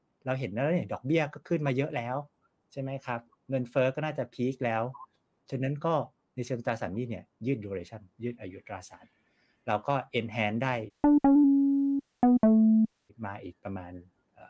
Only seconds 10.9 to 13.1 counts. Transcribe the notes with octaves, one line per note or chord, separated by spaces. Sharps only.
D4
C#4
D4
C#4
B3
A3